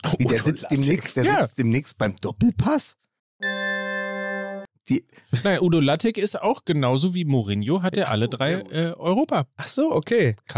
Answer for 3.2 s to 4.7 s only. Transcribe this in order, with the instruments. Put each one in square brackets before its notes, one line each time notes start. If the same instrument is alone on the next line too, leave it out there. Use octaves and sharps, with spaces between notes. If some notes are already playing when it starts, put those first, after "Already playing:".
[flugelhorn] G3 [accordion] C5 [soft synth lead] A6